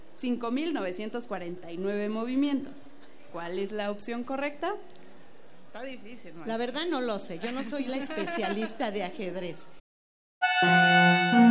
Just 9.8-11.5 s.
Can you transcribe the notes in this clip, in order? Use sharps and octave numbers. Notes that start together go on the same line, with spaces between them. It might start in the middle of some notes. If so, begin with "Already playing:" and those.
F#5 A5 F#6
F3
A#3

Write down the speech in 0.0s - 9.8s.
5.949 movimientos. ¿Cuál es la opción correcta? Está difícil, maestra. La verdad no lo sé, yo no soy la especialista de ajedrez.